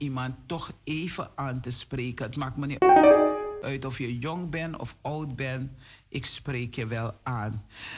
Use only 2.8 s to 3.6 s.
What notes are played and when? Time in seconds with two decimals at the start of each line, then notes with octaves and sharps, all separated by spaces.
2.82 F#4
2.89 G5
2.96 D#4
3.03 D5
3.11 G#4